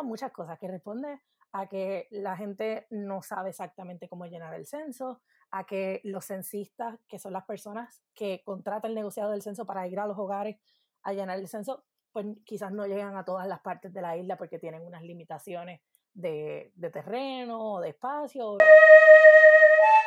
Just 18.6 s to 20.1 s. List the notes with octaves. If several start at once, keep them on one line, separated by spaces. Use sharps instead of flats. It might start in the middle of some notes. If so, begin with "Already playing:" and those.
Already playing: D#5
A5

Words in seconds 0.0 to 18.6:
a muchas cosas, que responde a que la gente no sabe exactamente cómo llenar el censo, a que los censistas, que son las personas que contratan el negociado del censo para ir a los hogares a llenar el censo, pues quizás no llegan a todas las partes de la isla porque tienen unas limitaciones de, de terreno o de espacio,